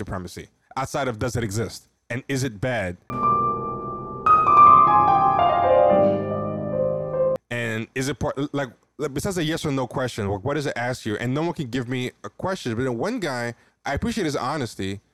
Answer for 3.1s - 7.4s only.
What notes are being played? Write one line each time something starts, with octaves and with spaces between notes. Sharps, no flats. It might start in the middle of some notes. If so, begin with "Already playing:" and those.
Already playing: C2 B2 G#3 B3 D6
D6
D#6
D6
D6
C6
G#5
G5
F5
D#5
C5
D5
G#1 G#2 D#3 G3 D5
D#5
C5
C5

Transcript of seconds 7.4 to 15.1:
And is it part like besides a yes or no question what does it ask you? And no one can give me a question. But then one guy i appreciate his honesty.